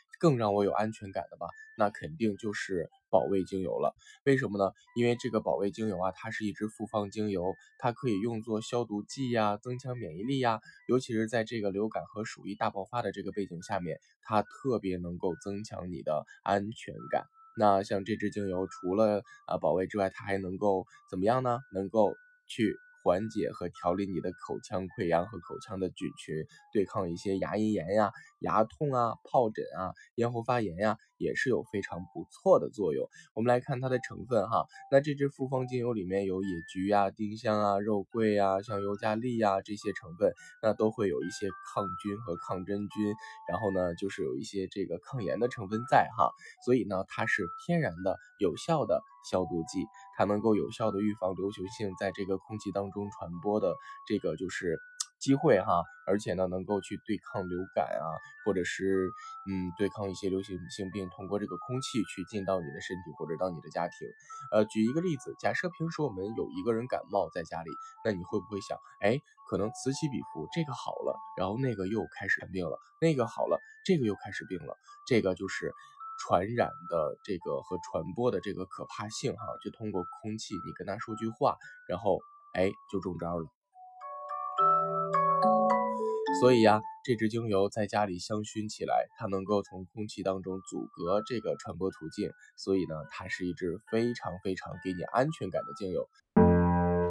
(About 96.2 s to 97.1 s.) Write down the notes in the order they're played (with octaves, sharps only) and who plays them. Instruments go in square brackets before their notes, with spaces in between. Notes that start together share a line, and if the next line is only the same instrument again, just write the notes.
[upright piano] F2